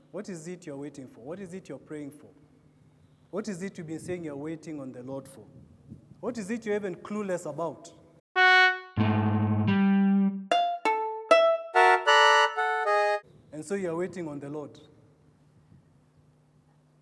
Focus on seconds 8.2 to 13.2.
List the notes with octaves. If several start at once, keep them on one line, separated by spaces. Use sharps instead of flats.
F#4
G#2 A3
G3
F5
A4
E5
F#4 A#4 E5 F#5 A5 F6
A4 D5 A#5 B5 F#6
A4 F#5
G#4 D#5